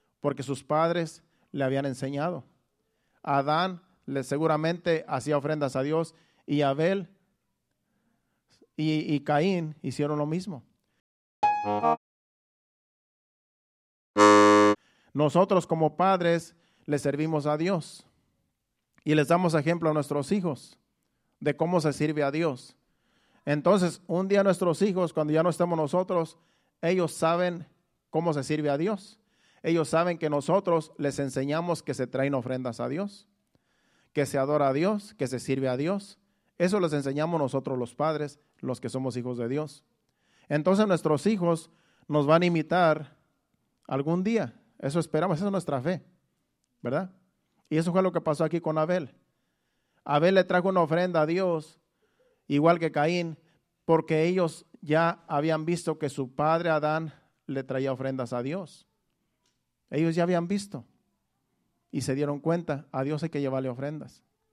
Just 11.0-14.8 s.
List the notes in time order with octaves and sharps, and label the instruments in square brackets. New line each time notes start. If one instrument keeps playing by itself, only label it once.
[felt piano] G#5
[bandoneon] G#2
D#3 A#3
[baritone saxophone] G#2